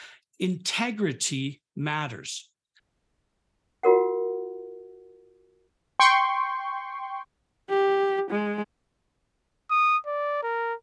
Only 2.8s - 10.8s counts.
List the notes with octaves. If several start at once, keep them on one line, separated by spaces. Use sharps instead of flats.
F4 F#4 A#4 F#5
G5 C6 C#6
G4
G#3
D#6
D5
A#4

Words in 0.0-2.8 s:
Integrity matters.